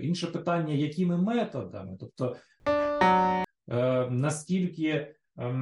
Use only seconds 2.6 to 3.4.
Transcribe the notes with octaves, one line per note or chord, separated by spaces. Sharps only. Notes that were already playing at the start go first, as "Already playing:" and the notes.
D4
F#3